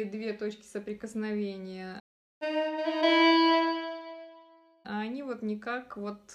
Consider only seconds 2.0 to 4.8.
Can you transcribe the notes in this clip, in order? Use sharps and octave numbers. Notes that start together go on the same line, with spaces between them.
D#4
D#4
E4
D#4
E4